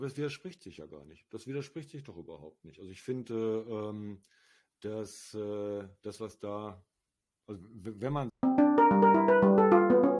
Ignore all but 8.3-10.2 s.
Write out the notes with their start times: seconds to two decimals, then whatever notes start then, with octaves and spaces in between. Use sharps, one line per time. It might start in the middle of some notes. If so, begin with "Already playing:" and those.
8.43 C4
8.58 D4
8.78 A#4
8.91 G3
9.02 A#4
9.14 E4
9.28 B4
9.42 G3
9.58 A4
9.72 F4
9.90 B3
10.03 C#4